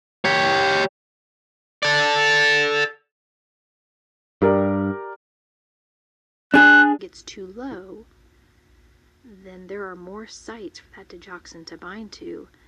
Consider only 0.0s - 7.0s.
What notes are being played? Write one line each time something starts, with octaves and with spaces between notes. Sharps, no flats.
G4 C#5
A4 D5
G2 G4 A#4 D5
D4 G#4 F#6